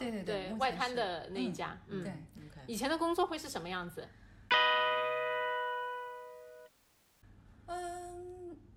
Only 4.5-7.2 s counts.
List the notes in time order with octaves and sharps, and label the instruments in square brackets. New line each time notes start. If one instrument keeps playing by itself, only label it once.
[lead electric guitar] B4 D#5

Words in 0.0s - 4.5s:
对对对，外滩的那一家，嗯，对以前的工作会是什么样子？